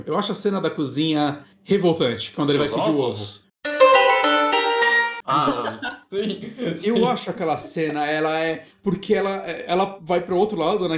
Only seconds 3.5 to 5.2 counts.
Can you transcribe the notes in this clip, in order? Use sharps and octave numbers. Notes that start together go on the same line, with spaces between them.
D4
C5
G4 B4
A4
D4 A4
G4 A#4
A#3 A#4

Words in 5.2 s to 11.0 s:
Ah, Sim. Eu acho aquela cena, ela é. Porque ela, ela vai pro outro lado, né?